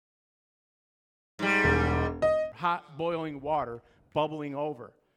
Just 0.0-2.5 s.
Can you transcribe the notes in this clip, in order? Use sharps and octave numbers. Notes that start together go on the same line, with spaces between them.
G#2 G3
E1
D#5